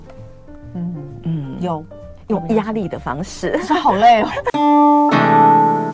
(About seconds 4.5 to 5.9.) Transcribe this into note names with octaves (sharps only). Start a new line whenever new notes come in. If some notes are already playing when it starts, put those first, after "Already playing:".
D4
C3 E3 G#3 A3 D4 A4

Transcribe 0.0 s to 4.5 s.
嗯嗯，有。用压力的方式，是好累哦，